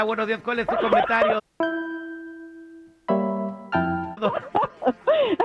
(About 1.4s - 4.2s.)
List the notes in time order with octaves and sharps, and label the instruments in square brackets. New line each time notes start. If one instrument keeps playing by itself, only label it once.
[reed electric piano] E4 G6
G3 A#3 C#5 E5 B5
F2 E4 G5 A5 F6